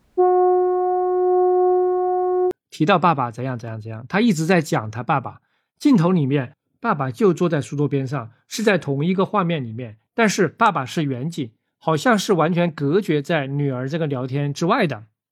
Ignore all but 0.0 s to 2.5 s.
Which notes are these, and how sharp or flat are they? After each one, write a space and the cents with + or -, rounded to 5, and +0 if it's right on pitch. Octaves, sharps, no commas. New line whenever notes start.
F#4 -30